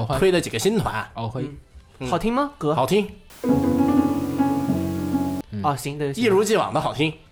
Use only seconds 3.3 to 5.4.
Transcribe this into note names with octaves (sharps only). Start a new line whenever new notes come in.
B3
F#1 E2 C#3 E3 C#4
B3
C#4
D4
C#4
C#4
F#1 F#2 E3
D4
C#4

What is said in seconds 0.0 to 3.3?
推的几个新团，哦会好听吗？歌好听，